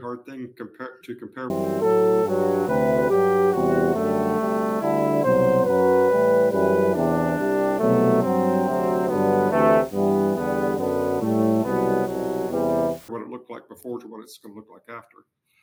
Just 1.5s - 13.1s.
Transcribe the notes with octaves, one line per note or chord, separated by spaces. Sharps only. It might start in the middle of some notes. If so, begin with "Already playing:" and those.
Already playing: F#2 E3 G3 C4
A2 F#3 A4
G2 F#3
D2 C3 E3 B4
G2 F#3 G4
E2 C3 G3 F#4
F#2 D3 G3 A3
D2 C3 G3
D2 D3 G3 E4
C2 B2 F#3 C5
F#2 F#3 B4
A2 E3 G3
F#2 E3 G3 B4
E2 C3 E3 D4
C2 C3 G3
C2 B2 F#3 A3
G2 F#3 C4
D2 C3 F#3
G2 D3 F#3 B3
D2 C3 E3 A3
G2 E3 G3 B3
E2 D3 G3 B3
F#2 D3 F#3 B3
A2 G3 A3
C2 B2 F#3 B3
C2 B2 F#3
E2 C3 E3 G3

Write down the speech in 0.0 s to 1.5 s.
hard thing compare, to compare